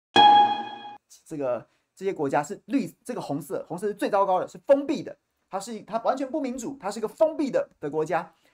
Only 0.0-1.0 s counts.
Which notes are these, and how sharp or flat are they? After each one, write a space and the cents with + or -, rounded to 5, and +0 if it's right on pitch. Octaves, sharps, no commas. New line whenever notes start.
G#5 -10